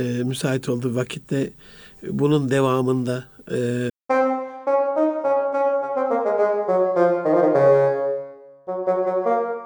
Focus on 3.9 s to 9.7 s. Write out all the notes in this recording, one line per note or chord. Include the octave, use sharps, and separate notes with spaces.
C4
C#4
D#4
C#4
C#4
C#4
C4
A#3
G#3
G#3
F#3
F3
D#3
F3
D#3
C#3
F#3
F#3
F#3
A#3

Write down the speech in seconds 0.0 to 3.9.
müsait olduğu vakitte bunun devamında e,